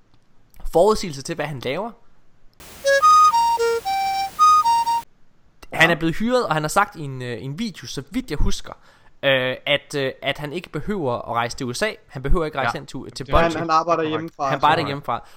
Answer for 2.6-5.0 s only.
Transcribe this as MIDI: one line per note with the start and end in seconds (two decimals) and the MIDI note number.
2.85 3.00 73
3.02 3.31 87
3.32 3.58 82
3.58 3.78 70
3.85 4.25 79
4.39 4.63 87
4.64 4.82 82
4.86 4.97 82